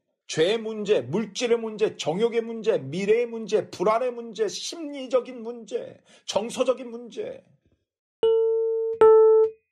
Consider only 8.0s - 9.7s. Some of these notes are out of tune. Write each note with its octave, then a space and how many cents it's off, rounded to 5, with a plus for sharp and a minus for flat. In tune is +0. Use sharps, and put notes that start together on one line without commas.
A4 +40
A4 +0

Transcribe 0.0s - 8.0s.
죄의 문제, 물질의 문제, 정욕의 문제, 미래의 문제, 불안의 문제, 심리적인 문제, 정서적인 문제.